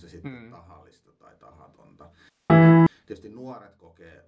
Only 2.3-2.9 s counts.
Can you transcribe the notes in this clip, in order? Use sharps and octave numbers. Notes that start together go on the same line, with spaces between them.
E3 E4